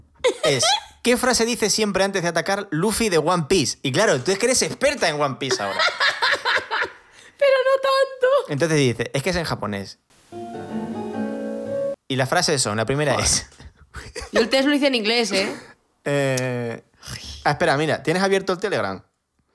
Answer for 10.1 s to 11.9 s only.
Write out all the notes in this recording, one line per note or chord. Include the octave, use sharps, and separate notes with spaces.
A#3 F4
G2 D#3 A4 F#5
F2 E3 A3 A#3 D#4
G#3 F#4 G#4
A3 C#4 D#4 B4 G5
D3 C5 C#5